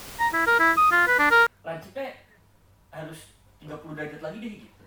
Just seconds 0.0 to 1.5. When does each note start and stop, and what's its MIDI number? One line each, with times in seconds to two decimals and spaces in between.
0.20 0.28 82
0.33 0.43 64
0.47 0.55 70
0.60 0.72 64
0.77 0.90 87
0.92 1.04 65
1.07 1.15 71
1.19 1.30 62
1.31 1.44 70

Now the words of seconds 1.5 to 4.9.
lancipnya harus 30 derajat lagi deh gitu.